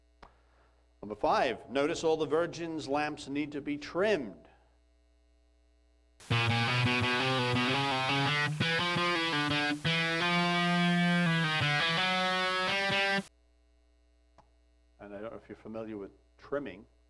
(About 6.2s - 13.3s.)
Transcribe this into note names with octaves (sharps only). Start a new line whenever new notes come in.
A#2
A#2
B2
B2
B2
C3
B2
B2
C3
C#3
C3
C#3
D3
E3
F3
F3
E3
D3
D3
E3
F3
E3
D#3
D3
E3
F#3
G3
G3